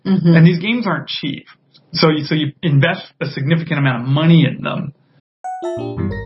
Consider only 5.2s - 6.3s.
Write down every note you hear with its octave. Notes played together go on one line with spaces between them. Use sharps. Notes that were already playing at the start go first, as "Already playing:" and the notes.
F#5
F4 E5 A5
A#2 D4 G4
F#2 B2 E3 G3
G#1 A#4 A#6